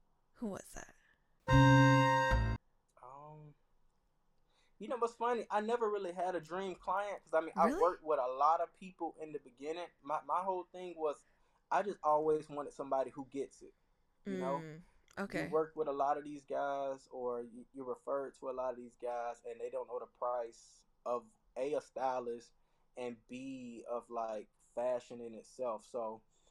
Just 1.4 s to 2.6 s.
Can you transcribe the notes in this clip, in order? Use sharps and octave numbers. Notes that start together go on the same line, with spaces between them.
C3 C#4 C5 A#5
A1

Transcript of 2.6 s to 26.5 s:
Um, you know what's funny? I never really had a dream client because I mean I worked with a lot of people in the beginning. My my whole thing was I just always wanted somebody who gets it. You know, Mm, okay. you work with a lot of these guys, or you, you're referred to a lot of these guys, and they don't know the price of a a stylist and b of like fashion in itself. So